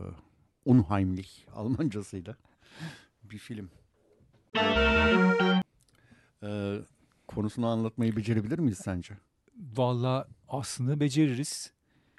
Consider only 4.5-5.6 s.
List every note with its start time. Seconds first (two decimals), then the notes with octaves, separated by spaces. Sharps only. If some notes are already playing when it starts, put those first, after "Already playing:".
4.55 G2 A3 A#3 A4 E5
4.75 C2 A#4
4.95 D#2
5.11 F#3
5.40 F#3 G5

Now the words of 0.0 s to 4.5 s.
unheimlich Almancasıyla bir film.